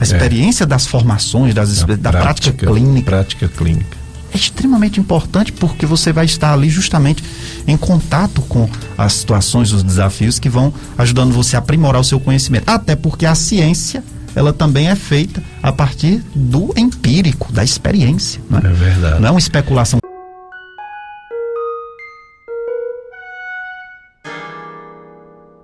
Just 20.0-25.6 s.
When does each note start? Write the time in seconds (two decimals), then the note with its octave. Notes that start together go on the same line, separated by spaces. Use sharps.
20.03 F#4
20.52 F#6
20.78 G#5
20.93 F#6
21.31 A#4
21.56 D#6
21.99 C7
22.48 A#4
22.68 B4
23.11 F#5
24.24 E3 G3 A#3 D4 D#4 G#4